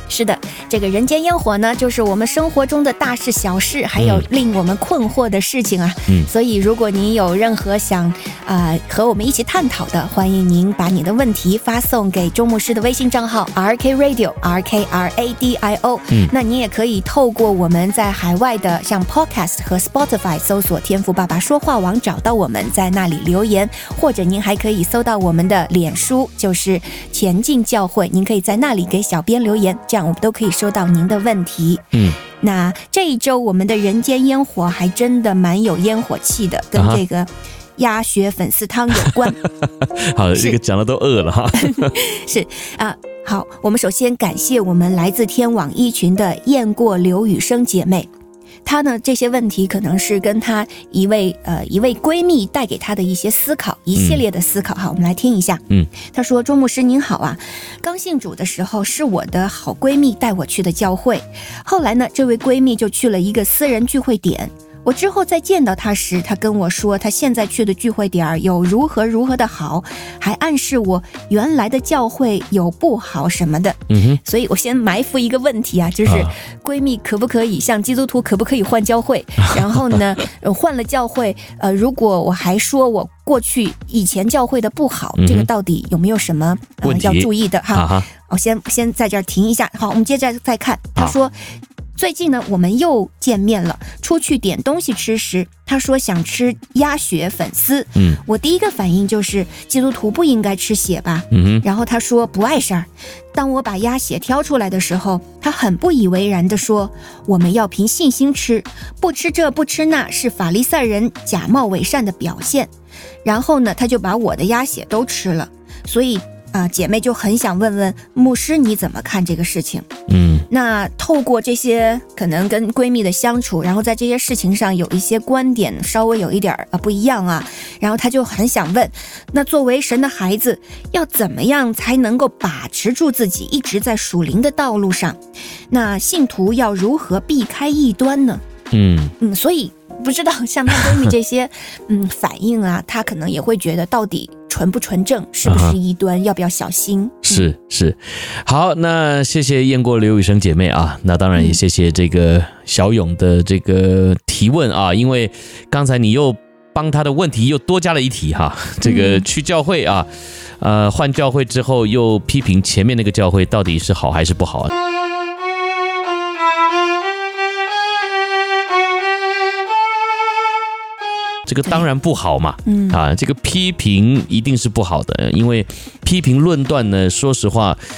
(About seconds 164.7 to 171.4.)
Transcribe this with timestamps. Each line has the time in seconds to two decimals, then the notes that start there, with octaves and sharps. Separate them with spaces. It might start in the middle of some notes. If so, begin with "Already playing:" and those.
Already playing: F4
165.38 F#4
166.04 F4
166.37 E4
166.70 F4
167.03 G4
167.36 G4
167.69 G#4
168.02 G4
168.68 F#4
169.00 G4
169.67 A4
170.99 G#4